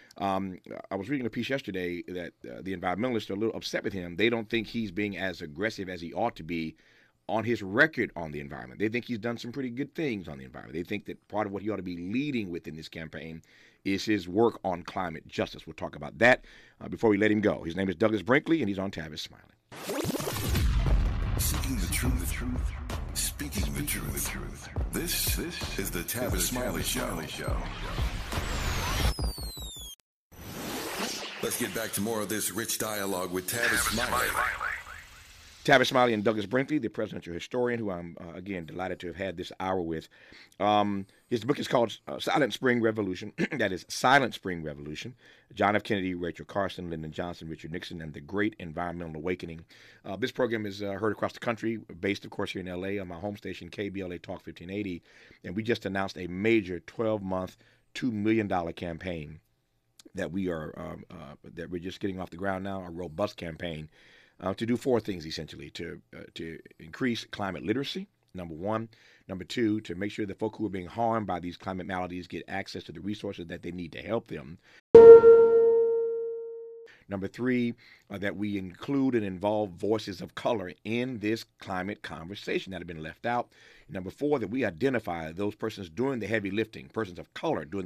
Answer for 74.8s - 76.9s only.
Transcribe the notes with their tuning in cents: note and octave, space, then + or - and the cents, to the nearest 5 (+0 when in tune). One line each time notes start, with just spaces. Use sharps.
A#4 -25